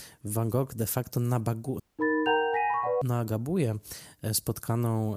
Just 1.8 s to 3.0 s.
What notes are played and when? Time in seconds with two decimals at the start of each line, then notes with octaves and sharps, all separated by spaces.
1.99 D#4 A#4 B5 A6
2.26 A#4 F#5 G5 A#5 G6 F7
2.53 G#5 A#6 B6 D#7
2.70 B5 C#6
2.83 B4 D5 F#5